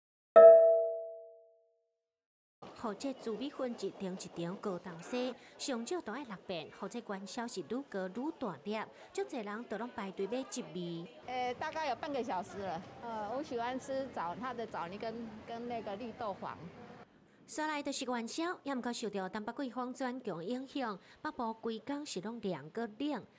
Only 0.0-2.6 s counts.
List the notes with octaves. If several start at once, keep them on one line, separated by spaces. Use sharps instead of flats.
A#4 D5 E5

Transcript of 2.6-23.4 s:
或者自米粉一点一场高档些，上少都爱六遍，或者关销是愈高愈大粒，足侪人都拢排队买一味。呃，大概有半个小时了。呃，我喜欢吃枣，它的枣泥跟跟那个绿豆黄。说来就是元宵，也毋过受到东北季风转强影响，北部规工是拢凉个冷。